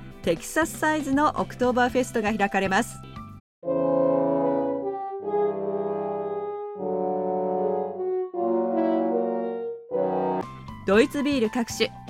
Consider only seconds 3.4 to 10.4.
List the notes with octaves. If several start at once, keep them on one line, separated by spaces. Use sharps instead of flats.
E2 C#3 E3 C5
B4
G4
G2 E3 G3 G#4
G#4
G2 D3 F#3
G#4
F#4
A#2 F#3 F4
E4
A#4
F#2 D#3 F#3 B4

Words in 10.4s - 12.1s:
ドイツビール各種